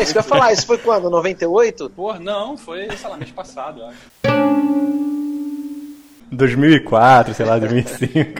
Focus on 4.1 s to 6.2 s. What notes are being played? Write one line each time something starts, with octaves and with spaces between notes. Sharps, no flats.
C#4 D4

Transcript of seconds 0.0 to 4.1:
É, isso que eu ia falar, isso foi quando? 98? Pô, não, foi, sei lá, mês passado, eu acho.